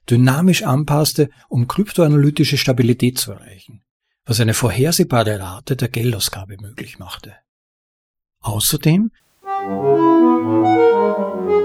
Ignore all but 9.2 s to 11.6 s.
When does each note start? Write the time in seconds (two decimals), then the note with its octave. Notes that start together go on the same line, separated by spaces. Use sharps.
9.45 G4
9.60 G2
9.76 C#3
9.91 E4
10.19 B3
10.39 A2
10.63 F#5
10.76 A#4
10.92 G#3
11.13 G3
11.28 F#2
11.46 G#4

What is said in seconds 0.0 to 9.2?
dynamisch anpasste, um kryptoanalytische Stabilität zu erreichen, was eine vorhersehbare Rate der Geldausgabe möglich machte. Außerdem